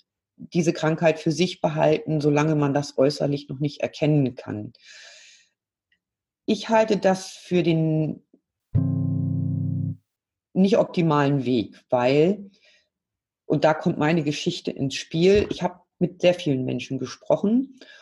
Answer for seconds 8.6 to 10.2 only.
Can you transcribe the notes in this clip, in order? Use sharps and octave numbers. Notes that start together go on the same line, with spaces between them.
G#2 C#3 E3 C4